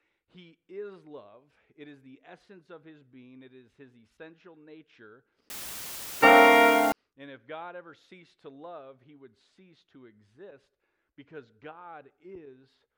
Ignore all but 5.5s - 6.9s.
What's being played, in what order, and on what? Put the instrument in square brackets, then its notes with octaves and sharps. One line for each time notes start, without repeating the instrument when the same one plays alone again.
[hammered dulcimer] A3 C4 D4 [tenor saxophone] A#4 [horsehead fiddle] F5